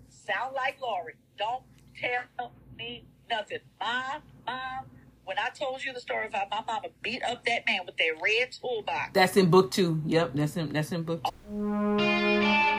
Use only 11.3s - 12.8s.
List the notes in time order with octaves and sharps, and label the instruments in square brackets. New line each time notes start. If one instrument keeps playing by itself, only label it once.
[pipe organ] G#3
[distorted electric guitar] F4
D5 A5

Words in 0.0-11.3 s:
Sound like. Don't tell me nothing. My mom, when I told you the story about my mama beat up that man with that red toolbox, That's in book two. Yep, that's in that's in book two.